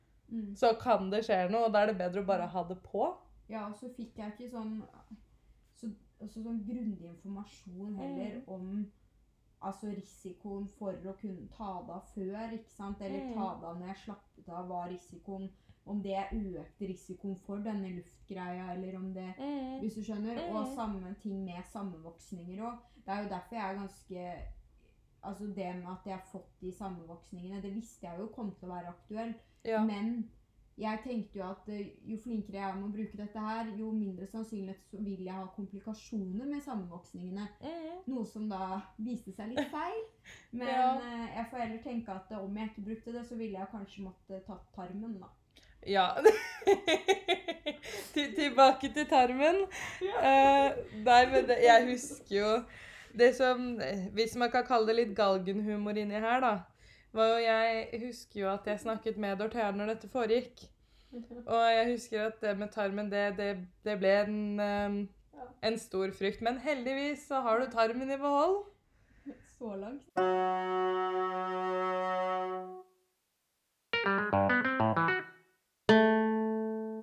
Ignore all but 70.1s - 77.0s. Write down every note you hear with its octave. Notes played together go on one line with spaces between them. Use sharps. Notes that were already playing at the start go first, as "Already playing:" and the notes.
F#3 F#4
A#4
G3
G#3
G2
B3
C4
A2
E3
F#4
A3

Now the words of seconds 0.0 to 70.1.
så kan det skje noe. Og da er det bedre å bare ha det på. Ja, og så fikk jeg ikke sånn så, altså sånn grundig informasjon heller Mm. om altså risikoen for å kunne ta det av før, ikke sant? Eller Mm. ta det av når jeg slappet av, hva risikoen Om det økte risikoen for denne luftgreia, eller om det Hvis du skjønner? Og Mm. samme ting med sammenvoksninger òg. Det er jo derfor jeg er ganske Altså det med at jeg har fått de sammenvoksningene, det visste jeg jo kom til å være aktuelt. Ja. Men jeg tenkte jo at eh, jo flinkere jeg er med å bruke dette her, jo mindre sannsynlighet så vil jeg ha komplikasjoner med sammenvoksningene. Mm. Noe som da viste seg litt feil. Men Ja. eh, jeg får heller tenke at om jeg ikke brukte det, så ville jeg kanskje måtte tatt tarmen, da. Ja. Til- Tilbake til tarmen. Uh, nei, men det, jeg husker jo det som Hvis man kan kalle det litt galgenhumor inni her, da. Var jo jeg husker jo at jeg snakket med Dorthea når dette foregikk. Og jeg husker at det med tarmen, det, det, det ble en, eh, en stor frykt. Men heldigvis så har du tarmen i behold. Så langt?